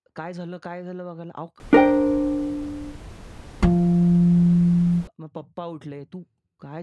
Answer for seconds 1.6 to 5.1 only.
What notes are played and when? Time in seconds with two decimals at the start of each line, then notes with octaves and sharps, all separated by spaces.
1.73 D4 A#4 C5 G5
3.62 F3